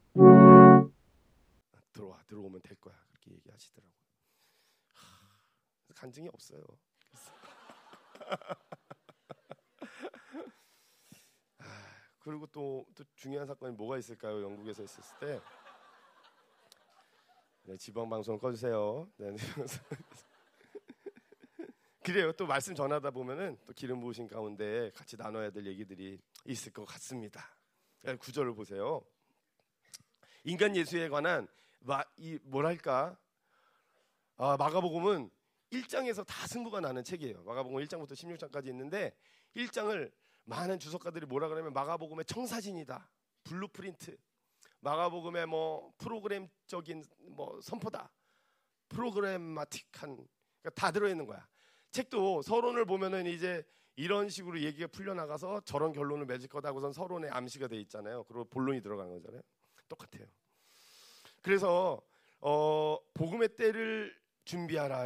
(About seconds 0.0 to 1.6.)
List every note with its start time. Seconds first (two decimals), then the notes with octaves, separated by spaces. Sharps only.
0.17 C#3 F#3 A3 F#4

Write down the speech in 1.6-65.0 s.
들어와 들어오면 될 거야. 그렇게 얘기하시더라고요. 하, 간증이 없어요. 아, 그리고 또, 또 중요한 사건이 뭐가 있을까요? 영국에서 있었을 때 네, 지방 방송 꺼주세요. 네, 그래요. 또 말씀 전하다 보면은 또 기름 부으신 가운데 같이 나눠야 될 얘기들이 있을 것 같습니다. 네, 구절을 보세요. 인간 예수에 관한 마, 이 뭐랄까 아, 마가복음은 1장에서 다 승부가 나는 책이에요. 마가복음 1장부터 16장까지 있는데 1장을 많은 주석가들이 뭐라 그러면 마가복음의 청사진이다. blueprint. 마가복음의 뭐 프로그램적인 뭐 선포다. programmatic한 그러니까 다 들어 있는 거야. 책도 서론을 보면은 이제 이런 식으로 얘기가 풀려나가서 저런 결론을 맺을 거다 하고선 서론에 암시가 돼 있잖아요. 그리고 본론이 들어간 거잖아요. 똑같아요. 그래서 어 복음의 때를 준비하라.